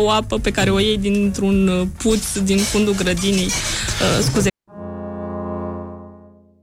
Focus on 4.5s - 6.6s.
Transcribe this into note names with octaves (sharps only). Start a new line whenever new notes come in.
F2 G#3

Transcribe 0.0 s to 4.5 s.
o apă pe care o iei dintr-un uh, puț din fundul grădinii. Uh, scuze